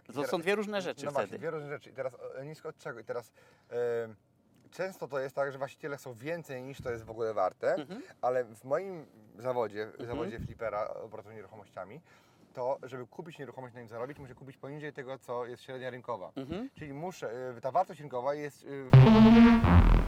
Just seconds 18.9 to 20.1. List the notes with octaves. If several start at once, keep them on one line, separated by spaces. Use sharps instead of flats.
C3
A3
A#3
F2
E1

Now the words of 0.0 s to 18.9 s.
i To teraz, są dwie różne rzeczy no wtedy. właśnie, dwie różne rzeczy. I teraz e, nisko od czego? I teraz e, często to jest tak, że właściciele chcą więcej niż to jest w ogóle warte, Mhm. ale w moim zawodzie, w zawodzie flipera obratu nieruchomościami, to żeby kupić nieruchomość na nim zarobić, muszę kupić poniżej tego, co jest średnia rynkowa. Mhm. Czyli muszę, e, ta wartość rynkowa jest, e,